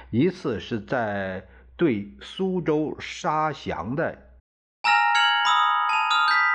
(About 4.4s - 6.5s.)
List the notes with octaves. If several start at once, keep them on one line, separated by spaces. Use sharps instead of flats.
G#5 A#5 E6 F6 A#6 F7
F6 G#6 C#7 F7 F#7
B5 D#6 E6
A5 F7
D#6 F6 F7
G6 B6